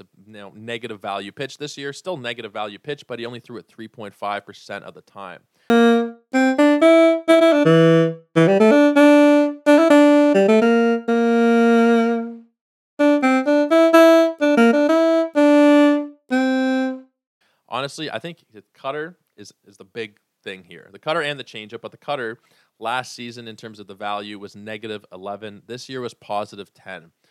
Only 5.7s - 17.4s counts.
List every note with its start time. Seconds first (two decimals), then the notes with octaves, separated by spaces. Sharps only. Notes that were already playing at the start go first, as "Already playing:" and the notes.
Already playing: A#3
6.34 C4
6.58 D4
6.82 E4
7.29 E4
7.41 E4
7.52 D4
7.65 E3
8.36 E3
8.48 G3
8.60 A3
8.71 D4
8.96 D4
9.67 D4
9.79 E4
9.90 D4
10.34 G3
10.48 A3
10.62 A#3
11.08 A#3
12.99 D4
13.23 C4
13.46 D4
13.71 E4
13.94 E4
14.41 D4
14.57 A#3
14.73 D4
14.89 E4
15.36 D4
16.32 C4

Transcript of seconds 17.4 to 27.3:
Honestly, I think the cutter is, is the big thing here. The cutter and the changeup, but the cutter last season in terms of the value was negative 11. This year was positive 10.